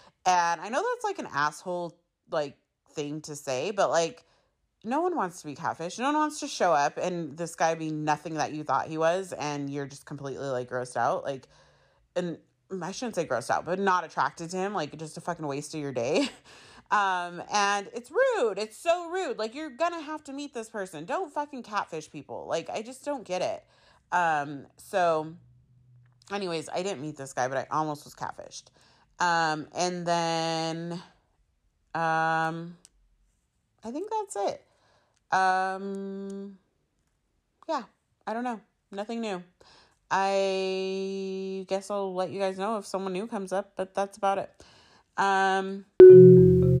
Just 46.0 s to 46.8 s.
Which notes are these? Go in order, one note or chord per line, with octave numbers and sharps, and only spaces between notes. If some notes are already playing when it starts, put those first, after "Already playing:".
Already playing: F#4
C3 F3
E2
C3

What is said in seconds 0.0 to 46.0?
And I know that's like an asshole like thing to say, but like no one wants to be catfish. No one wants to show up and this guy be nothing that you thought he was and you're just completely like grossed out. Like and I shouldn't say grossed out, but not attracted to him, like just a fucking waste of your day. Um, and it's rude. It's so rude. Like you're gonna have to meet this person. Don't fucking catfish people. Like I just don't get it. Um, so anyways, I didn't meet this guy, but I almost was catfished. Um, and then um I think that's it. Um yeah, I don't know. Nothing new. I guess I'll let you guys know if someone new comes up, but that's about it. Um